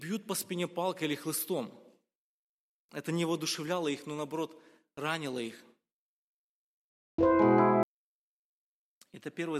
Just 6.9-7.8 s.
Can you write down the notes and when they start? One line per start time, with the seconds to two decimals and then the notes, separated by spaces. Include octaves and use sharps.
7.18 E4 B4 C5
7.39 B2 G#3
7.58 E4